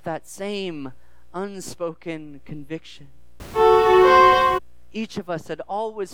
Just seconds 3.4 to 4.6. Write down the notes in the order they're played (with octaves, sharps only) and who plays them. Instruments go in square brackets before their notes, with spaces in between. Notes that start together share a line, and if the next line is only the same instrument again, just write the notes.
[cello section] F#4 [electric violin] A4
[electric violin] C5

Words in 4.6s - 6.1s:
Each of us had always